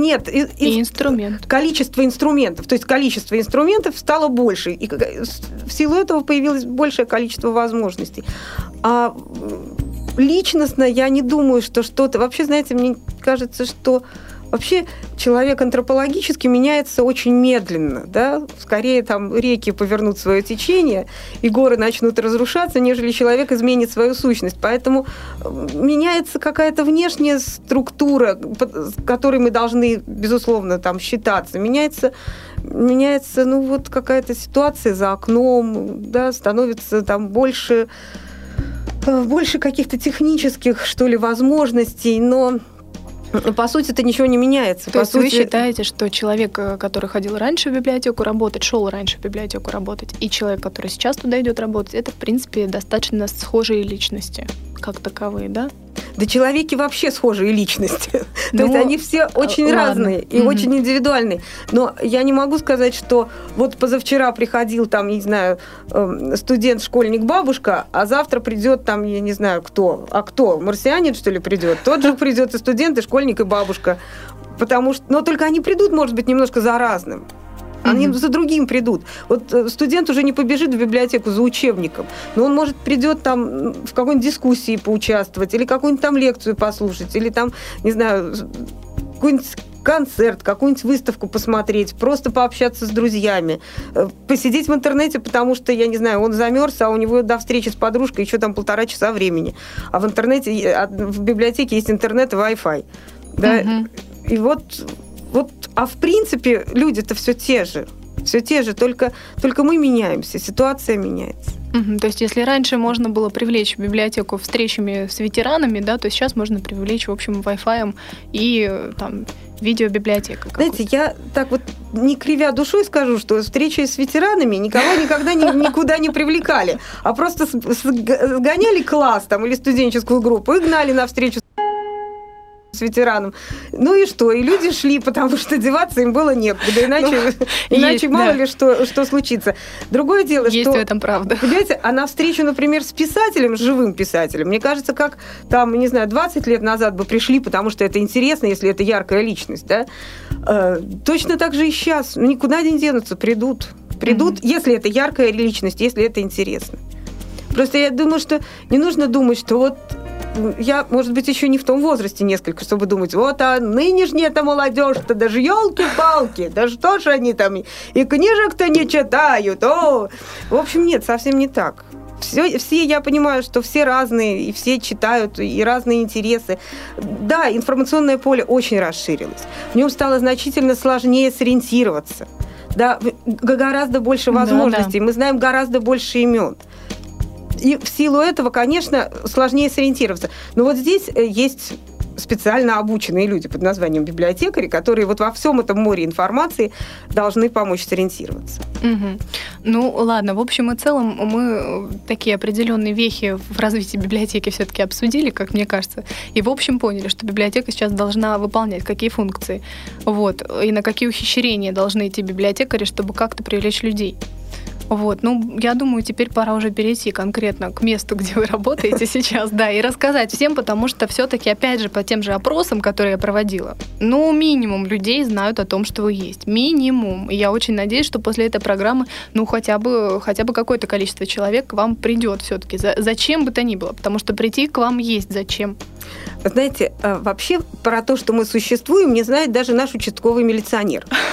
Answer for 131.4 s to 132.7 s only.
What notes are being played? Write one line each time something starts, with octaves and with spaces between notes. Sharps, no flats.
G#4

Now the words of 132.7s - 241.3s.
с ветераном. Ну и что? И люди шли, потому что деваться им было некуда, иначе, иначе есть, мало да. ли что, что случится. Другое дело, Есть что... в этом правда. Понимаете, а на встречу, например, с писателем, с живым писателем, мне кажется, как там, не знаю, 20 лет назад бы пришли, потому что это интересно, если это яркая личность, да, Э, точно так же и сейчас. Ну, Никуда не денутся, придут. Придут, если это яркая личность, если это интересно. Просто я думаю, что не нужно думать, что вот я, может быть, еще не в том возрасте несколько, чтобы думать, вот, а нынешняя-то молодежь-то даже елки-палки, да что ж они там, и и книжек-то не читают, о! В общем, нет, совсем не так. Все, все, я понимаю, что все разные, и все читают, и разные интересы. Да, информационное поле очень расширилось. В нем стало значительно сложнее сориентироваться. Да, гораздо больше Да, возможностей. Мы знаем гораздо больше имен. И в силу этого, конечно, сложнее сориентироваться. Но вот здесь э, есть специально обученные люди под названием библиотекари, которые вот во всем этом море информации должны помочь сориентироваться. Мгм. Ну, ладно, в общем и целом мы э, такие определенные вехи в развитии библиотеки все-таки обсудили, как мне кажется, и в общем поняли, что библиотека сейчас должна выполнять какие функции, вот, и на какие ухищрения должны идти библиотекари, чтобы как-то привлечь людей. Вот, ну, я думаю, теперь пора уже перейти конкретно к месту, где вы работаете сейчас, да, и рассказать всем, потому что все-таки, опять же, по тем же опросам, которые я проводила, ну, минимум людей знают о том, что вы есть. Минимум. И я очень надеюсь, что после этой программы, ну, хотя бы, хотя бы какое-то количество человек к вам придет все-таки. За, зачем бы то ни было, потому что прийти к вам есть зачем. Знаете, а, вообще про то, что мы существуем, не знает даже наш участковый милиционер.